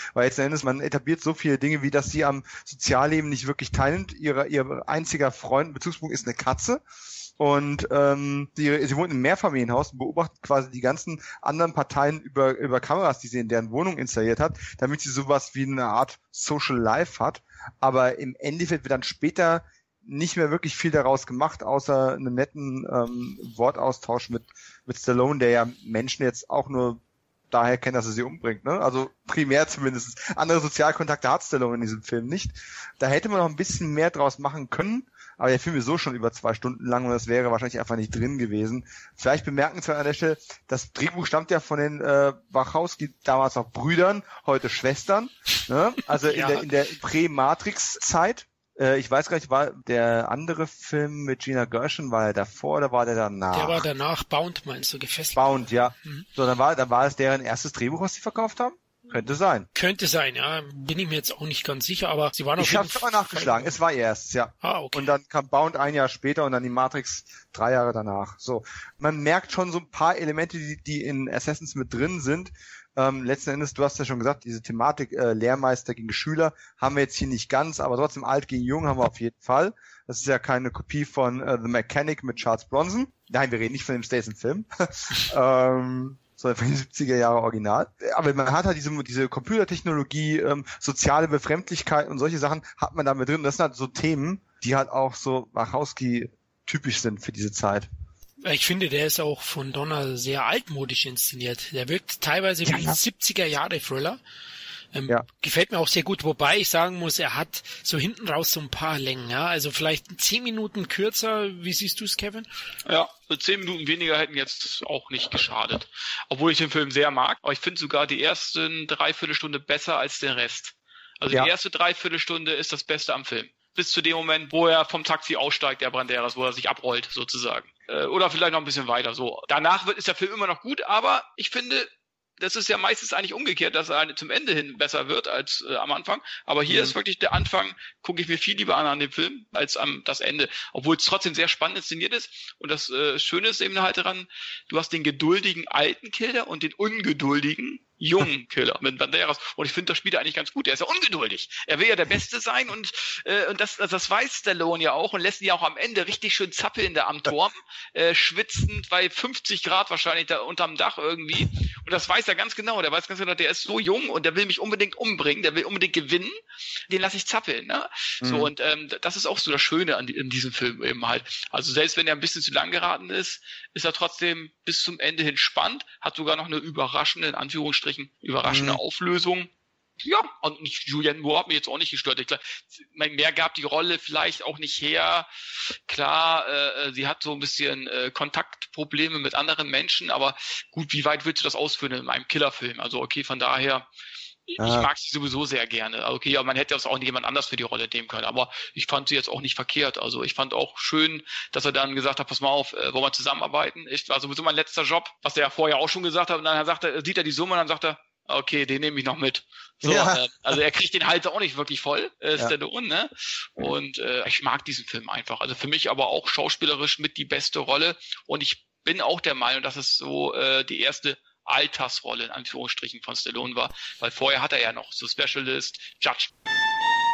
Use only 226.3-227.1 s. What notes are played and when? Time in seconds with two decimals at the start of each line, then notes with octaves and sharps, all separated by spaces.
226.46 A5
226.81 A#5